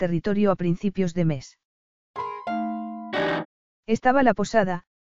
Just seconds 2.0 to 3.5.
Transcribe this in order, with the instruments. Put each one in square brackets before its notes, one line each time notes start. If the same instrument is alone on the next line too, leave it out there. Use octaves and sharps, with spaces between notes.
[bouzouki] G#4 A#4 [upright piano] B5 C6
[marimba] A3 D#4 [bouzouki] F5
[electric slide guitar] E3 D#4 F#4 [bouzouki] G3 G#3 [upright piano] D4 G#5 [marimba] D5